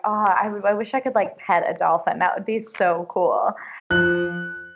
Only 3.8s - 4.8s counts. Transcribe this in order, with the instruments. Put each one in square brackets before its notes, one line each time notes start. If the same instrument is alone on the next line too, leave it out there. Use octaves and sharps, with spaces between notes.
[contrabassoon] F3 [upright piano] F#6